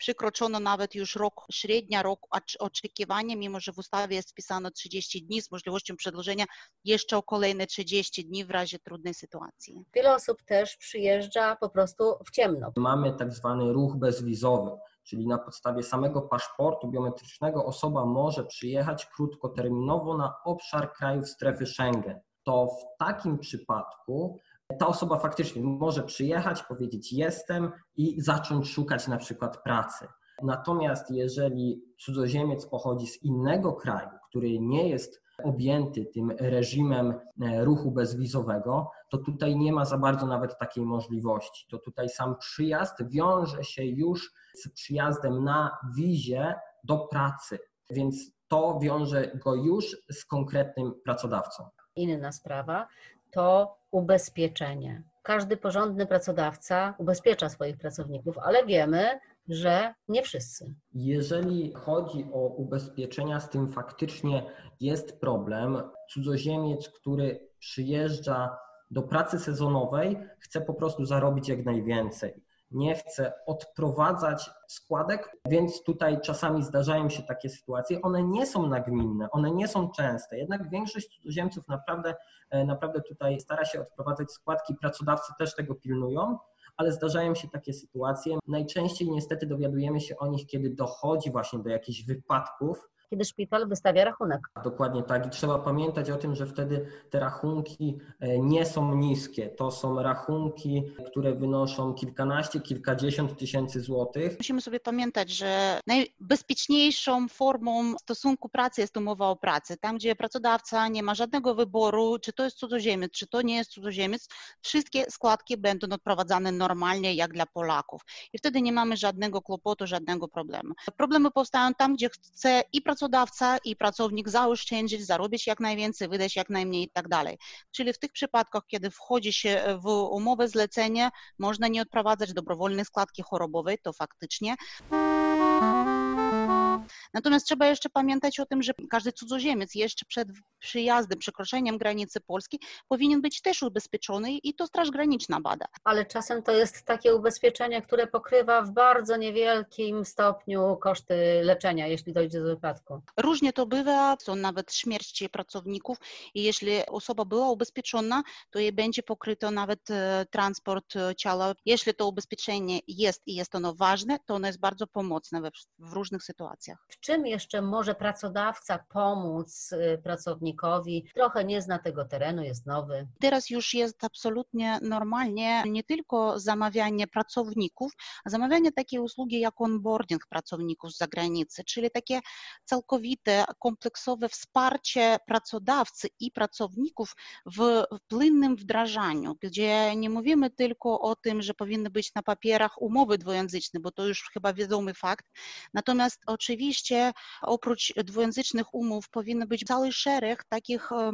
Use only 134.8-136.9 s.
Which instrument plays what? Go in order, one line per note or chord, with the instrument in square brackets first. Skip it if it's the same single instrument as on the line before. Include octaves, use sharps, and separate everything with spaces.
[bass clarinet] D#4 [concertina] G4
[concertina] F#4
[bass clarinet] A3
B3
[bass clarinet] C4 [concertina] G4
[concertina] A4
[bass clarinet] A3
[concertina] F#4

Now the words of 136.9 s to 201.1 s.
Natomiast trzeba jeszcze pamiętać o tym, że każdy cudzoziemiec jeszcze przed przyjazdem, przekroczeniem granicy Polski powinien być też ubezpieczony i to Straż Graniczna bada. Ale czasem to jest takie ubezpieczenie, które pokrywa w bardzo niewielkim stopniu koszty leczenia, jeśli dojdzie do wypadku. Różnie to bywa, są nawet śmierci pracowników i jeśli osoba była ubezpieczona, to jej będzie pokryto nawet e, transport e, ciała. Jeśli to ubezpieczenie jest i jest ono ważne, to ono jest bardzo pomocne we, w różnych sytuacjach. W czym jeszcze może pracodawca pomóc e, Trochę nie zna tego terenu, jest nowy. Teraz już jest absolutnie normalnie nie tylko zamawianie pracowników, a zamawianie takiej usługi jak onboarding pracowników z zagranicy, czyli takie całkowite, kompleksowe wsparcie pracodawcy i pracowników w płynnym wdrażaniu, gdzie nie mówimy tylko o tym, że powinny być na papierach umowy dwujęzyczne, bo to już chyba wiadomy fakt. Natomiast oczywiście oprócz dwujęzycznych umów powinny być cały szereg takich